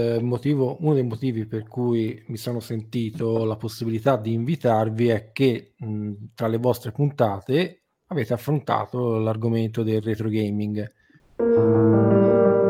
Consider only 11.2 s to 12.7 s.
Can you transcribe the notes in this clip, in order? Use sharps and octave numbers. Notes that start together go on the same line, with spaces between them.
A#3
A2
A2
G3
G3
A#3
G3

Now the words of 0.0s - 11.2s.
motivo, uno dei motivi per cui mi sono sentito la possibilità di invitarvi è che mh, tra le vostre puntate avete affrontato l'argomento del retro gaming